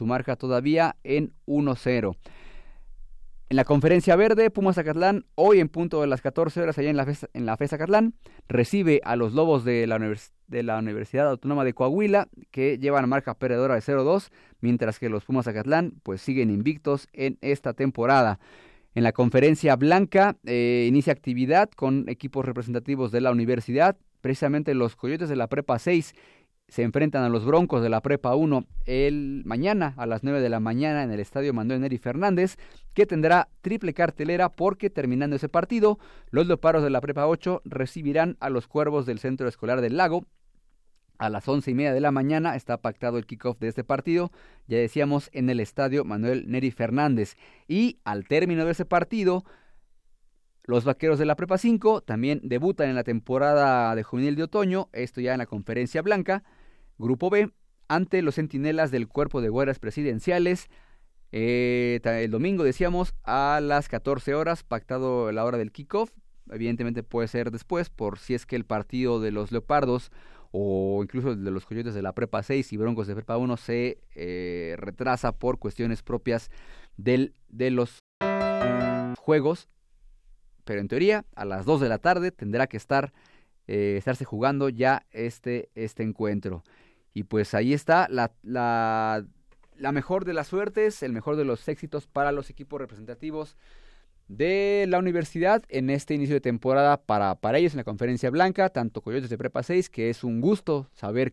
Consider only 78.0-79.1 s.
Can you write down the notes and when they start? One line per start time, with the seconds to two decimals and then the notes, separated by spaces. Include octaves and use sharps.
78.21 G3 E5
78.41 E5
78.61 B2 D#5
78.80 E5